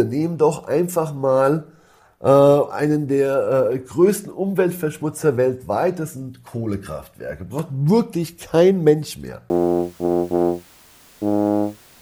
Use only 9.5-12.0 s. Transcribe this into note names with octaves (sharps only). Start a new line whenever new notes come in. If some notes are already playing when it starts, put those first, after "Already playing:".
Already playing: F2
F2
F2
G#2